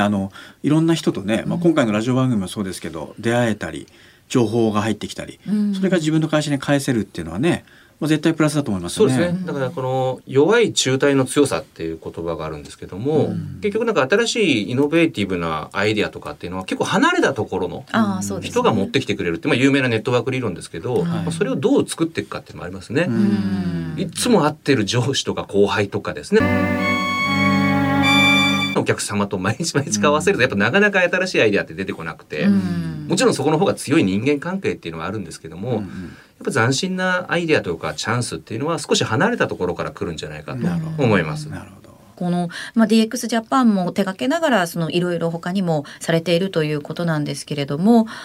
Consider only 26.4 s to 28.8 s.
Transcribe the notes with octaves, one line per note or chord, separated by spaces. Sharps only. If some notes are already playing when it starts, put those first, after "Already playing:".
Already playing: G2 F#3 B3 D4
C#6
G2 D3 G3 C#4
D6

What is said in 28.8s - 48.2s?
お客様と毎日毎日交わせるとやっぱなかなか新しいアイデアって出てこなくて、うんもちろんそこの方が強い人間関係っていうのはあるんですけども、うんうん。やっぱ斬新なアイデアとかチャンスっていうのは少し離れたところから来るんじゃないかと思います。なるほど。この、まあ、DX ジャパンも手掛けながらそのいろいろ他にもされているということなんですけれども